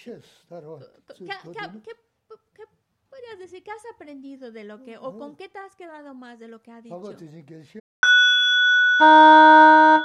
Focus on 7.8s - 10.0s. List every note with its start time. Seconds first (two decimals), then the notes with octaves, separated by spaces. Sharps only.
8.03 F#6
9.00 D#4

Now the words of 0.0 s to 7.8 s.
¿Qué, qué, podrías decir? ¿Qué has aprendido de lo que... o con qué te has quedado más de lo que ha dicho?